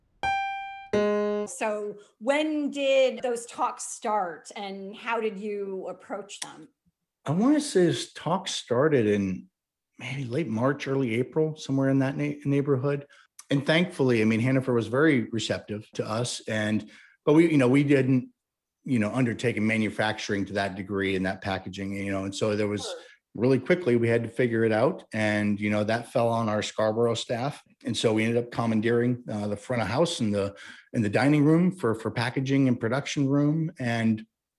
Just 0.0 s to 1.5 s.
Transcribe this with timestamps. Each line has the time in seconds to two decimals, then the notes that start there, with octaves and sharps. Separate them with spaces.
0.23 G5
0.93 G#3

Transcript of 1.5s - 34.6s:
So when did those talks start and how did you approach them? I want to say this talk started in maybe late March, early April, somewhere in that na- neighborhood. And thankfully, I mean, Hannaford was very receptive to us. And, but we, you know, we didn't, you know, undertake manufacturing to that degree and that packaging, you know, and so there was really quickly we had to figure it out. And, you know, that fell on our Scarborough staff. And so we ended up commandeering uh, the front of house and the, and the dining room for, for packaging and production room and,